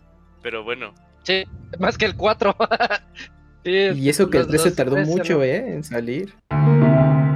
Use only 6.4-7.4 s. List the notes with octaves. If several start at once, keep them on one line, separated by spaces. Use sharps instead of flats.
D2
A#3
C3
D2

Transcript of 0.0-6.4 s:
Pero bueno, Sí, más que el 4. Sí, Y eso que el los- 3 se tardó tres mucho, eh, en salir.